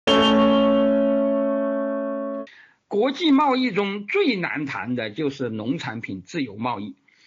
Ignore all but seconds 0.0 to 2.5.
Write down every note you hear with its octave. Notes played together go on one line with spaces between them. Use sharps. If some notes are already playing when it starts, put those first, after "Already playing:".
A3 C#4 C#6 F7 G7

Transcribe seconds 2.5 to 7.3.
国际贸易中最难谈的就是农产品自由贸易。